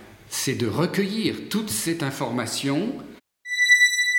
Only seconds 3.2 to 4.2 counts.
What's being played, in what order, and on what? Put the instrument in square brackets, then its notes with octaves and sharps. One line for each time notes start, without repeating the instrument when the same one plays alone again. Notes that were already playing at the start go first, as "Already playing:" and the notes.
[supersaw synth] B6